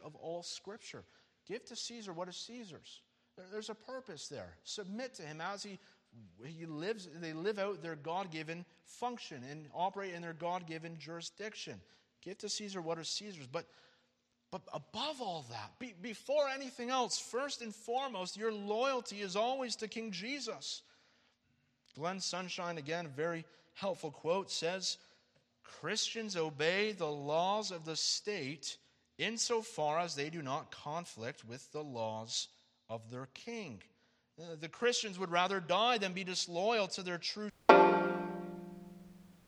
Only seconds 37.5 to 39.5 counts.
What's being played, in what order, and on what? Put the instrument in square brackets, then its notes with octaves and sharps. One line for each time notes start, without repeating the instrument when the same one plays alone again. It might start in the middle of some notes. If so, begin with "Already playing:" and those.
[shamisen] F3 G3 D4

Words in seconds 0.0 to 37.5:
of all Scripture. Give to Caesar what is Caesar's. There's a purpose there. Submit to him as he he lives, they live out their God given function and operate in their God given jurisdiction. Give to Caesar what is Caesar's. But, but above all that, be, before anything else, first and foremost, your loyalty is always to King Jesus. Glenn Sunshine, again, very helpful quote, says Christians obey the laws of the state insofar as they do not conflict with the laws of their king. Uh, the Christians would rather die than be disloyal to their true